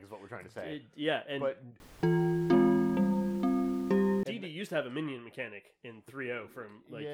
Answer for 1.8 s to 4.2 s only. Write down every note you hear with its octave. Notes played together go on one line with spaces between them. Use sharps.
E3 F4
G#3 C4 F4
G3
C4
G3 G4